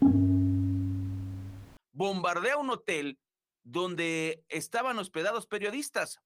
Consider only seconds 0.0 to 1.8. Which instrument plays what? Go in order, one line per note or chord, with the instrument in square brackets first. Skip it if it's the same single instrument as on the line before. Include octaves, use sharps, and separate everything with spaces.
[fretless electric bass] G2 C#4